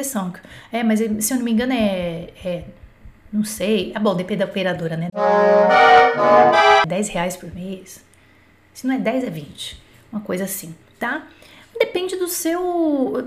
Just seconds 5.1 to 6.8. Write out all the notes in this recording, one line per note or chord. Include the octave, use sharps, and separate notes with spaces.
F#3 G#3
C4 A#4 D5 D#5 F#5
A#2 D3 G#3 B3
G#4 E5 G5 B5 D6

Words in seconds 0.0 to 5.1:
São. É, mas se eu não me engano é, é não sei, é bom, depende da operadora, né?